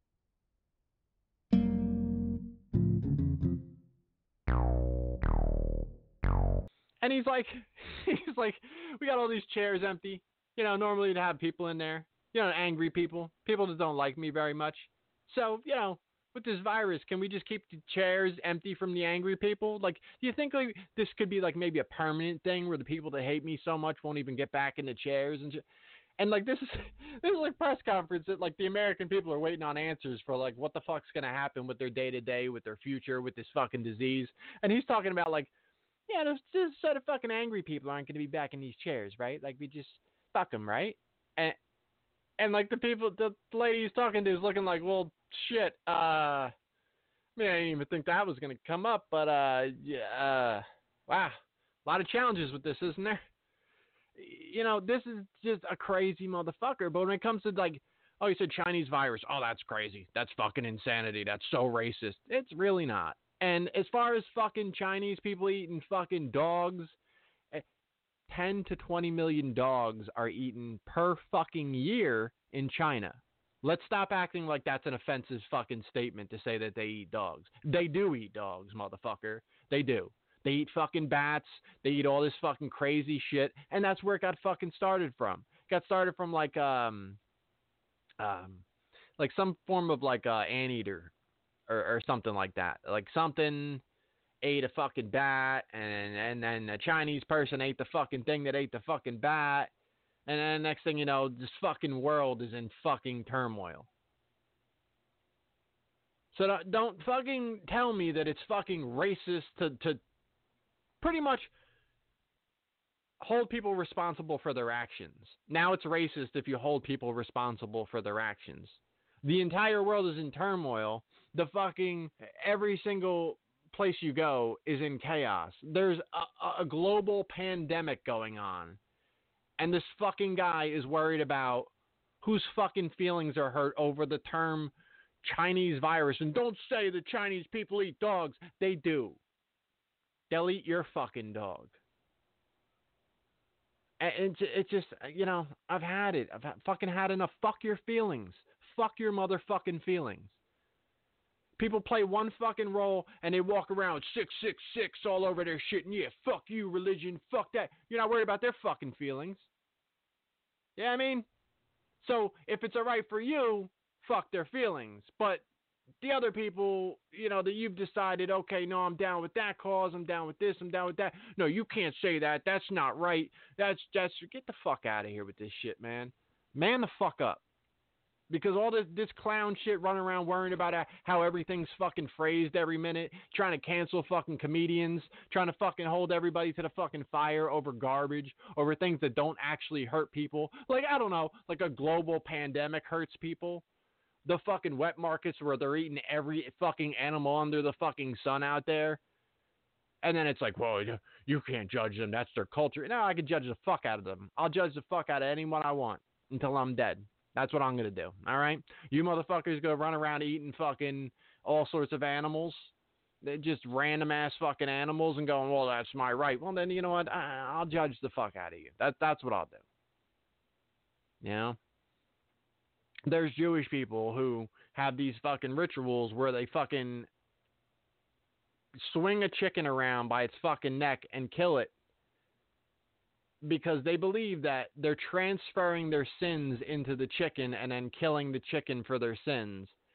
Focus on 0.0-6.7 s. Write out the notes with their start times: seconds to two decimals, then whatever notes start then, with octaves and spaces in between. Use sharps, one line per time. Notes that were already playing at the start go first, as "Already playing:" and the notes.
1.53 F1 F#3 G3 A#3
2.73 C2 A2 C#3 F3
3.02 D1 D2 C#3
3.18 E2 C#3
3.41 E2 C3 F3
4.47 B1
5.22 D#1
6.23 F#1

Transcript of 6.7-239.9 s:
and he's like he's like we got all these chairs empty. You know, normally to have people in there. You know, angry people, people that don't like me very much. So, you know, with this virus, can we just keep the chairs empty from the angry people? Like, do you think like this could be like maybe a permanent thing where the people that hate me so much won't even get back in the chairs and and like this is this is like press conference that like the American people are waiting on answers for like what the fuck's gonna happen with their day to day, with their future, with this fucking disease. And he's talking about like, yeah, there's just sort of fucking angry people aren't gonna be back in these chairs, right? Like we just fuck them, right? And and like the people, the lady he's talking to is looking like, well, shit. Uh, I mean, I didn't even think that was going to come up, but uh, yeah, uh, wow, a lot of challenges with this, isn't there? You know, this is just a crazy motherfucker. But when it comes to like, oh, you said Chinese virus, oh, that's crazy. That's fucking insanity. That's so racist. It's really not. And as far as fucking Chinese people eating fucking dogs, eh, 10 to 20 million dogs are eaten per fucking year in China. Let's stop acting like that's an offensive fucking statement to say that they eat dogs. They do eat dogs, motherfucker. They do. They eat fucking bats. They eat all this fucking crazy shit, and that's where it got fucking started from. It got started from like um, um, like some form of like uh anteater, or or something like that. Like something ate a fucking bat, and and then a Chinese person ate the fucking thing that ate the fucking bat, and then next thing you know, this fucking world is in fucking turmoil. So don't, don't fucking tell me that it's fucking racist to to pretty much hold people responsible for their actions. Now it's racist if you hold people responsible for their actions. The entire world is in turmoil. The fucking every single place you go is in chaos. There's a, a global pandemic going on and this fucking guy is worried about whose fucking feelings are hurt over the term Chinese virus. And don't say the Chinese people eat dogs. They do. They'll eat your fucking dog. And it's just, you know, I've had it. I've fucking had enough. Fuck your feelings. Fuck your motherfucking feelings. People play one fucking role and they walk around six six six all over their shit. And yeah, fuck you, religion. Fuck that. You're not worried about their fucking feelings. Yeah, I mean, so if it's all right for you, fuck their feelings. But the other people, you know, that you've decided, okay, no, I'm down with that cause, I'm down with this, I'm down with that. No, you can't say that. That's not right. That's that's get the fuck out of here with this shit, man. Man the fuck up because all this this clown shit running around worrying about how everything's fucking phrased every minute, trying to cancel fucking comedians, trying to fucking hold everybody to the fucking fire over garbage, over things that don't actually hurt people. Like I don't know, like a global pandemic hurts people. The fucking wet markets where they're eating every fucking animal under the fucking sun out there. And then it's like, well, you can't judge them. That's their culture. No, I can judge the fuck out of them. I'll judge the fuck out of anyone I want until I'm dead. That's what I'm gonna do. All right, you motherfuckers go run around eating fucking all sorts of animals, They're just random ass fucking animals, and going, well, that's my right. Well, then you know what? I, I'll judge the fuck out of you. That that's what I'll do. You know, there's Jewish people who have these fucking rituals where they fucking swing a chicken around by its fucking neck and kill it because they believe that they're transferring their sins into the chicken and then killing the chicken for their sins.